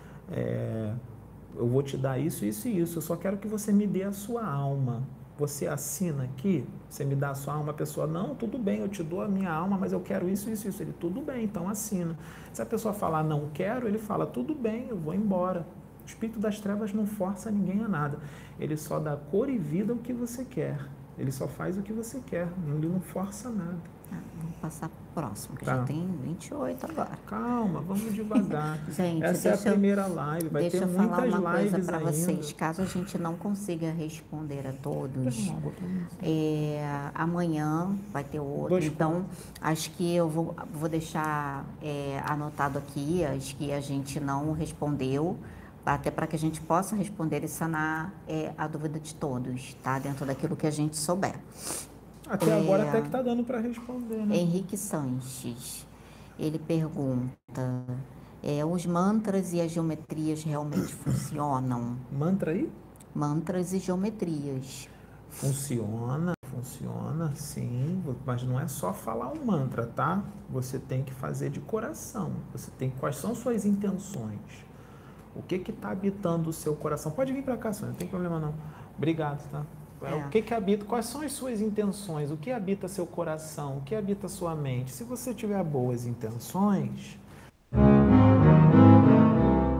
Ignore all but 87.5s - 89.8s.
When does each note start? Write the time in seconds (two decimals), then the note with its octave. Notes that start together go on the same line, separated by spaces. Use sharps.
87.74 C#2 C#3 G#3
88.06 G#2 F#3 C4
88.38 D#2 D#3 F#3
88.70 G#2 E3 C4
89.01 C3 D#3 A3
89.33 C2 C3 E3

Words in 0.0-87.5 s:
é, eu vou te dar isso, isso e isso, eu só quero que você me dê a sua alma. Você assina aqui, você me dá a sua alma, a pessoa, não, tudo bem, eu te dou a minha alma, mas eu quero isso, isso, isso. Ele, tudo bem, então assina. Se a pessoa falar não quero, ele fala, tudo bem, eu vou embora. O espírito das trevas não força ninguém a nada. Ele só dá cor e vida ao que você quer. Ele só faz o que você quer, ele não força nada. Ah, vamos passar para o próximo, que tá. já tem 28 agora. Calma, vamos devagar. gente, essa é a primeira live, vai ter muitas falar uma lives coisa para vocês. Caso a gente não consiga responder a todos, é, amanhã vai ter outro. Dois então, pontos. acho que eu vou, vou deixar é, anotado aqui as que a gente não respondeu até para que a gente possa responder e sanar é, a dúvida de todos, tá? Dentro daquilo que a gente souber. Até é, agora até que está dando para responder, né? Henrique Sanches, ele pergunta, é, os mantras e as geometrias realmente funcionam? Mantra aí? Mantras e geometrias. Funciona, funciona, sim, mas não é só falar um mantra, tá? Você tem que fazer de coração. Você tem quais são suas intenções? O que que está habitando o seu coração? Pode vir para cá, Sônia, não tem problema não. Obrigado, tá? É. O que que habita? Quais são as suas intenções? O que habita seu coração? O que habita sua mente? Se você tiver boas intenções,